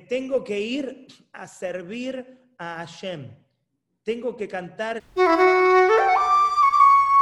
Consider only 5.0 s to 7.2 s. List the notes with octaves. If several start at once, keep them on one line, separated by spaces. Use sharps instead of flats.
F#4
E4
F#4
A4
G5
F#5
D6
C#6
D6
C#6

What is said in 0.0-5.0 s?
tengo que ir a servir a Hashem. Tengo que cantar